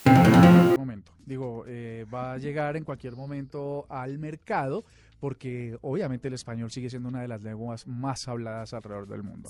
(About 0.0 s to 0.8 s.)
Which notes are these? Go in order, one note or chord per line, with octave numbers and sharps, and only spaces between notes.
C3
F2
A2
F2
F3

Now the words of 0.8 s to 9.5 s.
momento. Digo, eh, va a llegar en cualquier momento al mercado porque obviamente el español sigue siendo una de las lenguas más habladas alrededor del mundo.